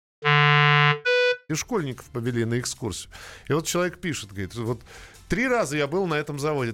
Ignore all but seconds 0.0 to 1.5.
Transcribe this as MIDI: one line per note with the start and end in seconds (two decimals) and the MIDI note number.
0.24 0.91 50
1.05 1.31 71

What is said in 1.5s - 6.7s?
И школьников повели на экскурсию. И вот человек пишет, говорит, вот Три раза я был на этом заводе,